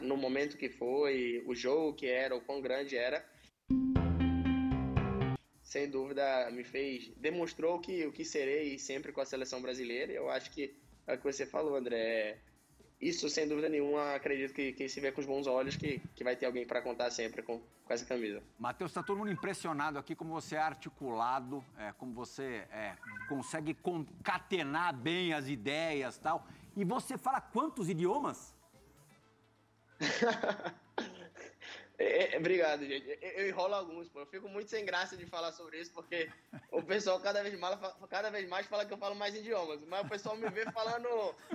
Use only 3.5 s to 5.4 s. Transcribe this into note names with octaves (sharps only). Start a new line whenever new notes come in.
C4
E2
C4
C4
C2
C2
C3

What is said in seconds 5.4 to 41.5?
sem dúvida me fez demonstrou que o que serei sempre com a seleção brasileira. Eu acho que é o que você falou, André, é isso, sem dúvida nenhuma, acredito que, que se vê com os bons olhos que, que vai ter alguém para contar sempre com, com essa camisa. Matheus, está todo mundo impressionado aqui como você é articulado, é, como você é, consegue concatenar bem as ideias tal. E você fala quantos idiomas? É, é, obrigado, gente. Eu, enrolo alguns, pô. Eu fico muito sem graça de falar sobre isso, porque o pessoal cada vez, mais, cada vez mais fala que eu falo mais idiomas. Mas o pessoal me vê falando,